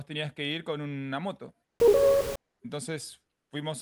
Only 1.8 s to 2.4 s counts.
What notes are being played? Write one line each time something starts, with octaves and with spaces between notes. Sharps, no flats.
A#4
G#4
C#5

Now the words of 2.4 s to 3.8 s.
Entonces fuimos